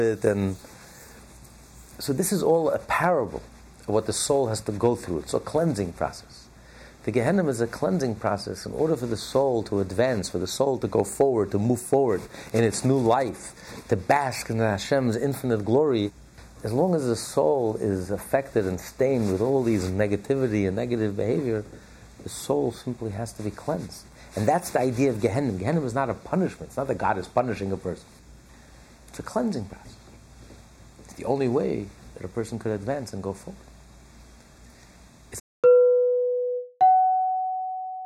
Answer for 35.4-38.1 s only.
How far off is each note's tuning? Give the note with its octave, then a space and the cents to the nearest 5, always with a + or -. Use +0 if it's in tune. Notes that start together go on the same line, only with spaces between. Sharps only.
B4 +0
F#5 +20